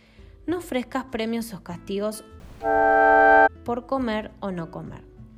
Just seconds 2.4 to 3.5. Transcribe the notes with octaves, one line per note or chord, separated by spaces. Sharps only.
D4 A4 E5 G5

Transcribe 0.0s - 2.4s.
No ofrezcas premios o castigos